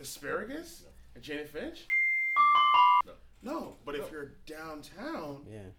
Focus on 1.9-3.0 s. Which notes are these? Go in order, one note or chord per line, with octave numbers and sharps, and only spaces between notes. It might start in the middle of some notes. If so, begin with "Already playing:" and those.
Already playing: C7
D6
C6
B5